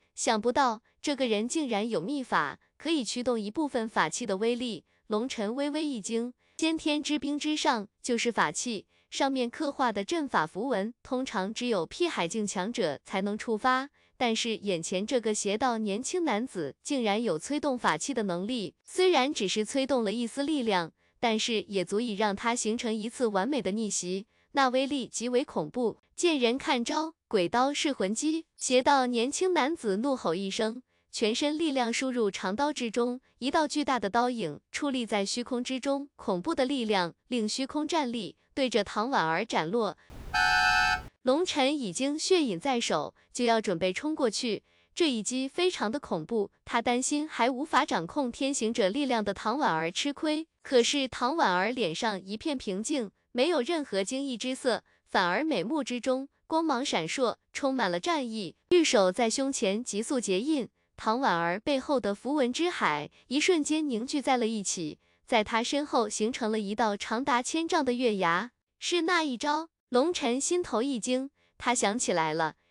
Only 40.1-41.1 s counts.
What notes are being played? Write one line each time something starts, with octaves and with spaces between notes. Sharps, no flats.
F#5 G#5 A5 E6 F#6 G6